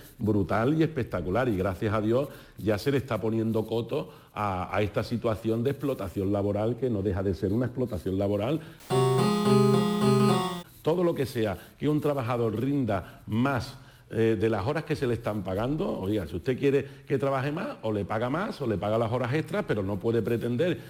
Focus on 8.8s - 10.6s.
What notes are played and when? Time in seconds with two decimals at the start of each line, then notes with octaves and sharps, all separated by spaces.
8.90 C3 F#3
9.18 F3 G#3
9.45 C3 G#3
9.74 F3
10.01 C3 G#3
10.20 G#3
10.29 F3 F#3